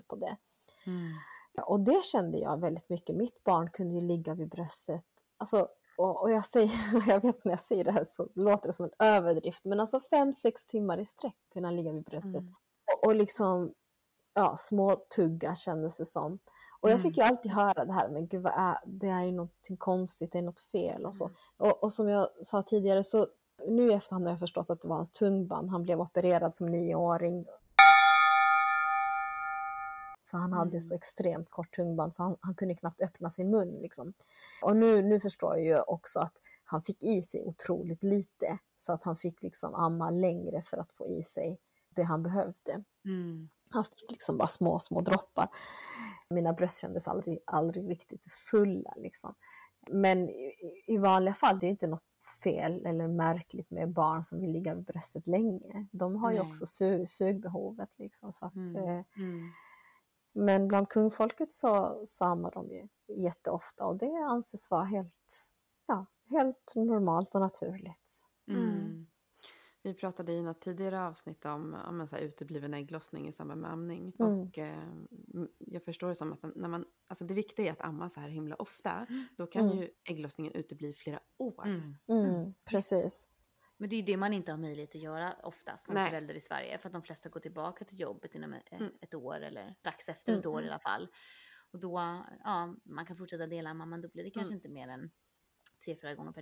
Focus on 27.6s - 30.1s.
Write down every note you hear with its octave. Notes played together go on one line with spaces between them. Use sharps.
G5 D#6 F6 A6 C#7 D7